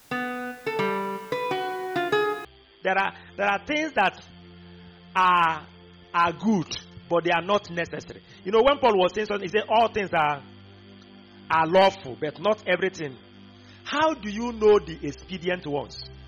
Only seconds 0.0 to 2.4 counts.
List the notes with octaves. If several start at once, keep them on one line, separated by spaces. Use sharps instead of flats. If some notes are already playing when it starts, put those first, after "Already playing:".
B3
A4
G3
B4
F#4
F4
G#4